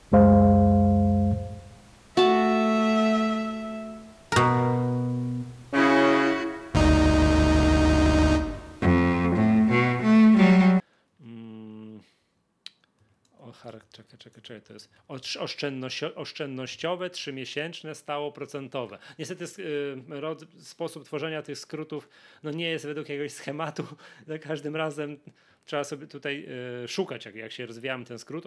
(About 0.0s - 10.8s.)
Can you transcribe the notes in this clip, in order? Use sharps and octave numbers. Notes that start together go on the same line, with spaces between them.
C#2 F#2 G#3 C5 F5
A3 F#4 E5 A5
B2 A#4
C#3 C#4 E4 F#4
G1 D2 D#4
F2
A2
B2
A3
F#3 G3